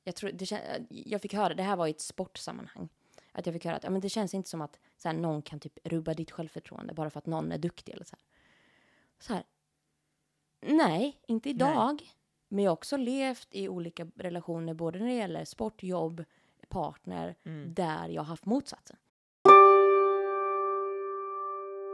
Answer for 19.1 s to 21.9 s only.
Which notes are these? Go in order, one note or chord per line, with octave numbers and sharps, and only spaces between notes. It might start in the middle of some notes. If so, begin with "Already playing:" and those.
G4 D5